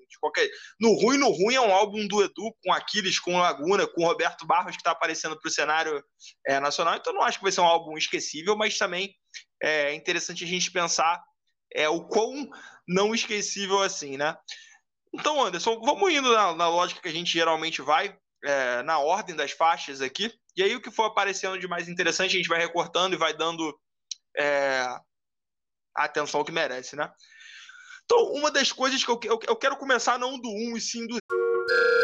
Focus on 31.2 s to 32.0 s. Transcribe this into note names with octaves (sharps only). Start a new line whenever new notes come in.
F#4 A#4
A#4 B4 F6 G6 G#6